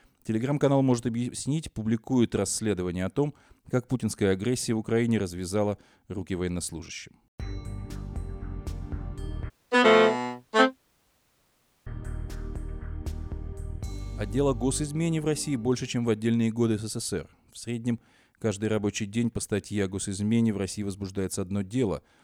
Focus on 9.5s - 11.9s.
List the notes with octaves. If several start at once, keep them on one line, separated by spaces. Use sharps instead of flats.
B3
B2 F3 A3
A3 C4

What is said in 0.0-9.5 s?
Телеграм-канал может объяснить, публикует расследование о том, как путинская агрессия в Украине развязала руки военнослужащим.